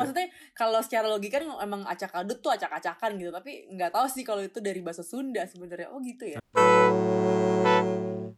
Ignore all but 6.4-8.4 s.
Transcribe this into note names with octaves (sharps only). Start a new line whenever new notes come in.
A2 F#3 A4 B4
A4 B4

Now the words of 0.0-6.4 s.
maksudnya kalau secara logika kan emang acak adut tuh acak-acakan gitu. Tapi nggak tahu sih kalau itu dari bahasa Sunda sebenarnya. Oh gitu ya.